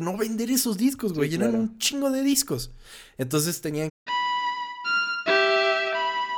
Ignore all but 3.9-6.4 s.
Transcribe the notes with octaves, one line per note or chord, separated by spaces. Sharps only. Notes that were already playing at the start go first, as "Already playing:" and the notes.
B5
F6
G4 E5
B5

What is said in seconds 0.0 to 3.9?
no vender esos discos, güey. Sí, Eran un chingo de discos. Entonces tenían